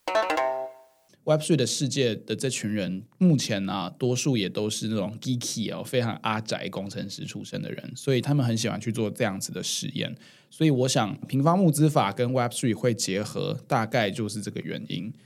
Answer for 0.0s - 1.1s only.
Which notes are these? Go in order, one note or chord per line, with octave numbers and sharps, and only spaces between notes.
F#3
A3
F#3
D#3
C3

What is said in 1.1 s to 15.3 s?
Web3 的世界的这群人，目前啊，多数也都是那种 geeky 哦，非常阿宅工程师出身的人，所以他们很喜欢去做这样子的实验。所以我想，平方募资法跟 Web3 会结合，大概就是这个原因。